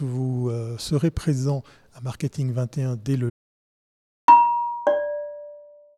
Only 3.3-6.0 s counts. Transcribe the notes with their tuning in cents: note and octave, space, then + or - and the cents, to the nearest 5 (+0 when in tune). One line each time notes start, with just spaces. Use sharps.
A#5 +35
D5 +0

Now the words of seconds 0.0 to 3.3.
vous serez présent Marketing 21 dès le